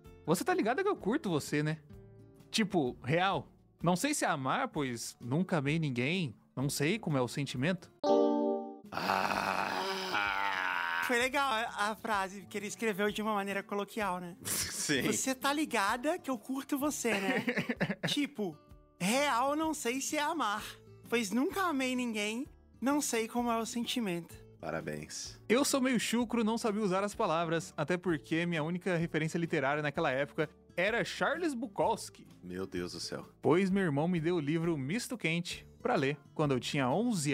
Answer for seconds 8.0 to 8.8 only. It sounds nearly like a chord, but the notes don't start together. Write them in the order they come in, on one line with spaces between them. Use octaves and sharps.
D4 G4 A#3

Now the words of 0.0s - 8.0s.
Você tá ligado que eu curto você, né? Tipo, real. Não sei se é amar, pois nunca amei ninguém. Não sei como é o sentimento.